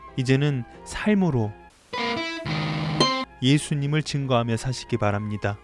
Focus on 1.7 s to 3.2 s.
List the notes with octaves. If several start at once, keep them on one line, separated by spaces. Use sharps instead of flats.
A#3 B4
E4
C#2 D#3
C4 C6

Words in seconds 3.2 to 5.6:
예수님을 증거하며 사시기 바랍니다.